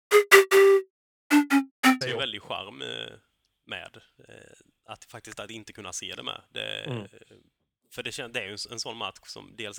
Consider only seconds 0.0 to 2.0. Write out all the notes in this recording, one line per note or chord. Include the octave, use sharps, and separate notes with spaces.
G#4
G4
G4
D4
C#4
C4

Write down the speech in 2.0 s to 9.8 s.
Det ju en väldig charm eh, med eh, att faktiskt att inte kunna se det med. Det, Mm. För det, det är ju en, en sån match som, dels